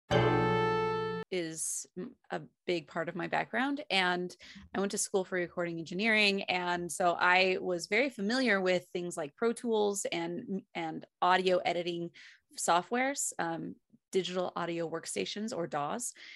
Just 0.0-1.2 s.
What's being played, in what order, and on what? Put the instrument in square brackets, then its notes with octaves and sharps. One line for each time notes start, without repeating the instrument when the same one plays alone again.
[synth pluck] B1 G6 [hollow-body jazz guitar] F3 G#4 [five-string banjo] F#3 D5 G5 [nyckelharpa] A4